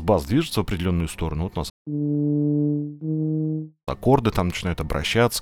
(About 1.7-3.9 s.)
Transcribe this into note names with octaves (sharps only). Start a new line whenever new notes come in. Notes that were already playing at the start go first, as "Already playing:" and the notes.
D3
D#3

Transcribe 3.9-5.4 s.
аккорды там начинают обращаться,